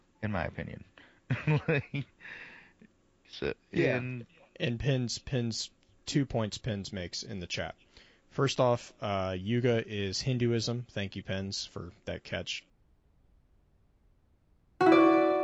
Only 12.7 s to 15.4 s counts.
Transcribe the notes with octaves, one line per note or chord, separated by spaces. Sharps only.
F#4
E4
D5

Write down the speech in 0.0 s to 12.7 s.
in my opinion. Like, so, Yeah. and And pins, Penn's two points pins makes in the chat. First off, uh, Yuga is Hinduism. Thank you, Pens, for that catch.